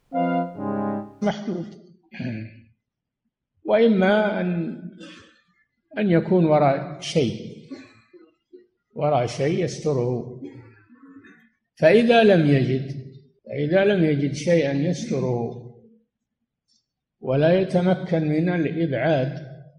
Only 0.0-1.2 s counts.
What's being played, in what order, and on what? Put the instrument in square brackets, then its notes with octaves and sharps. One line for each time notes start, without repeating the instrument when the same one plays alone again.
[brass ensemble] F3 C4 B4 D#5 F5
G#2 C#3 G3 G#3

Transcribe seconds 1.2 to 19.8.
محدود. وإما أن أن يكون وراء شيء. وراء شيء يستره. فإذا لم يجد فإذا لم يجد شيئا يستره. ولا يتمكن من الإبعاد